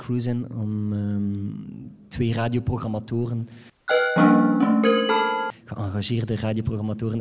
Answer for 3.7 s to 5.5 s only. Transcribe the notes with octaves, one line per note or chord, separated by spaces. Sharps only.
B4 D#5 G5 F6 F#6
F3 G3 A#3 C#4 D4
A3 C#4
A#4 C5 G#6 F#7
A4 A5 B5 F6